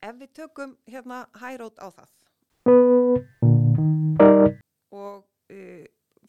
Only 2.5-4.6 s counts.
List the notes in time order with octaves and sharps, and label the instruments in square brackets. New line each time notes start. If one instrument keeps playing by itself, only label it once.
[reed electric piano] B3 B4
A#2 D3
D#3
G3 D#4 A#4 D5